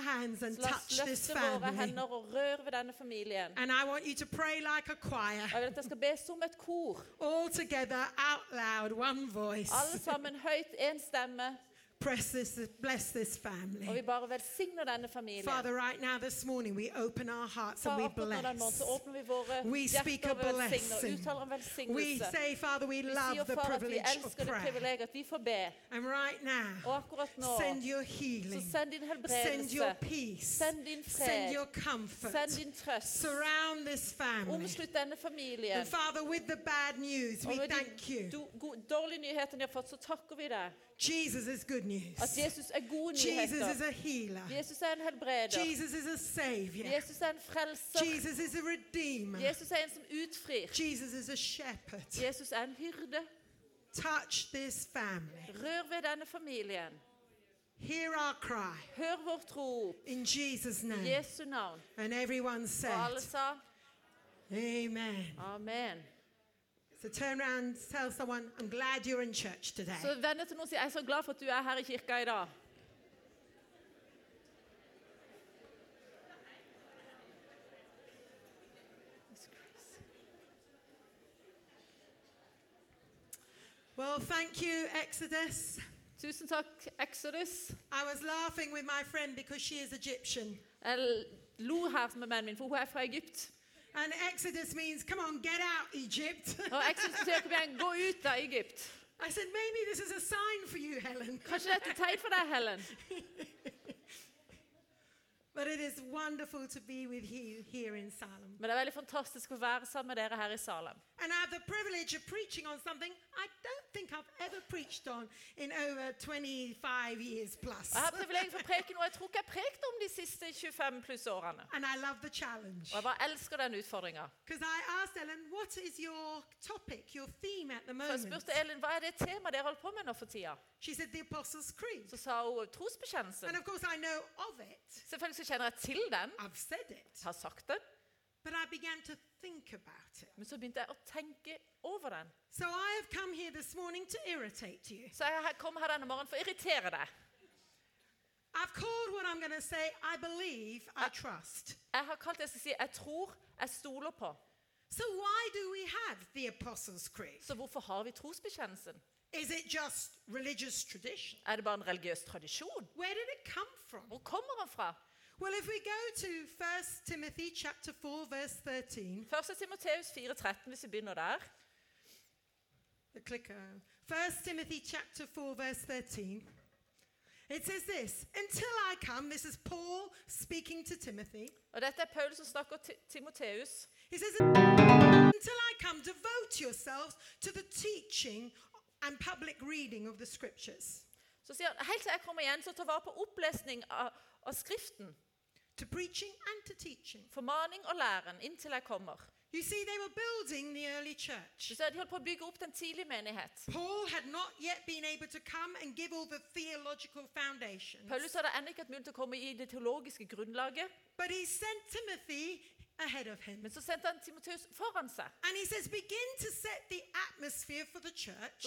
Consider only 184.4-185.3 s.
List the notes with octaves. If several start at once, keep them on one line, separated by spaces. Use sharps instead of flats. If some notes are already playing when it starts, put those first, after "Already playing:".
Already playing: B2 D#3
G3 B3
D3 G#3
B3
G3 D4
G4